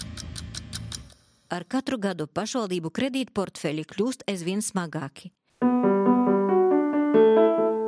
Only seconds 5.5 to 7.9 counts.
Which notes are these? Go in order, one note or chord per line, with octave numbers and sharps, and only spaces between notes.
B3
G3
B3
G3
F#4
D4
D4
A3
E4
A3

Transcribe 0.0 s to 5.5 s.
Ar katru gadu pašvaldību kredītportfeļi kļūst aizvien smagāki.